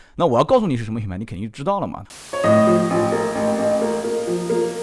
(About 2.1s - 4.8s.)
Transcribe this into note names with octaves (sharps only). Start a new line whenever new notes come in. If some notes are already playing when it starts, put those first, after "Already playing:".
C#5
A2 D#5
F3
A1
A#3
A1
A1
A#3
A#3
F3
A#3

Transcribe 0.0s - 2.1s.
那我要告诉你是什么品牌，你肯定知道了嘛。